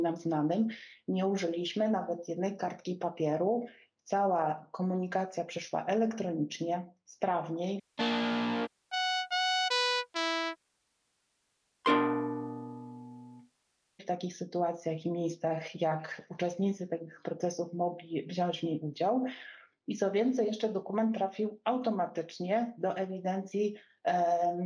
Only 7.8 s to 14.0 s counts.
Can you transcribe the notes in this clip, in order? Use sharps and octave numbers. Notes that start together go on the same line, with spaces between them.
A#3 D4
F#5
F#5
B4
E4
B2 D4 A#4 C6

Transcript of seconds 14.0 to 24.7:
w takich sytuacjach i miejscach, jak uczestnicy tych procesów mogli wziąć w niej udział. I co więcej, jeszcze dokument trafił automatycznie do ewidencji